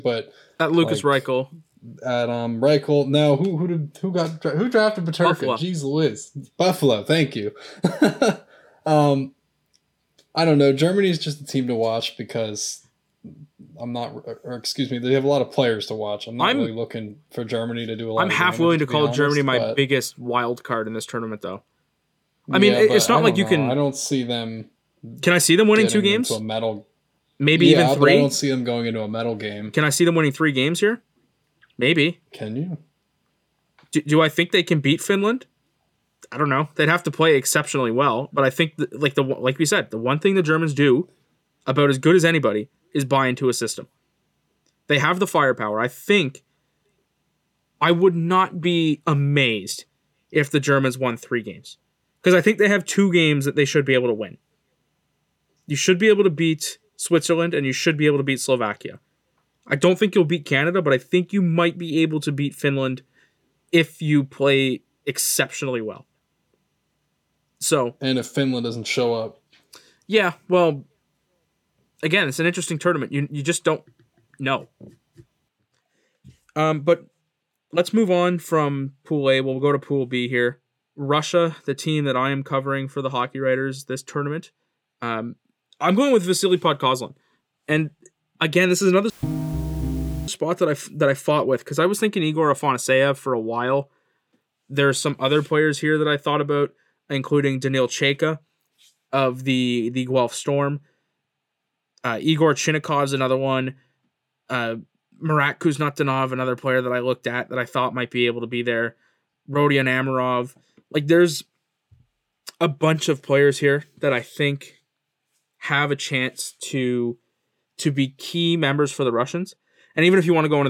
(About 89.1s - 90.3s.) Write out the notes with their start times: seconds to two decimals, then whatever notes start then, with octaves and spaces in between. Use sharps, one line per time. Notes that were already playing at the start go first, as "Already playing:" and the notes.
89.23 C3 D#3
89.53 C2
89.83 C3